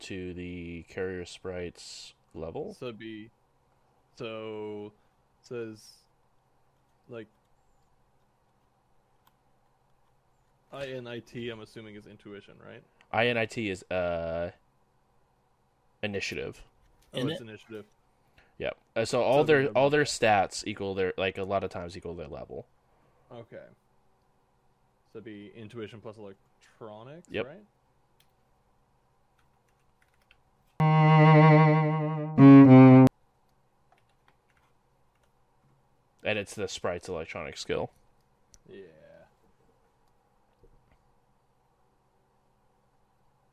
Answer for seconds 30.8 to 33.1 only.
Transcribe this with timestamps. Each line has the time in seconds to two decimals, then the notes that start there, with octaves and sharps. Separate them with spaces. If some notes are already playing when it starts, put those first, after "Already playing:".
Already playing: D#3
32.38 C#3
32.69 C3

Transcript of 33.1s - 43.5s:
And it's the sprite's electronic skill. Yeah.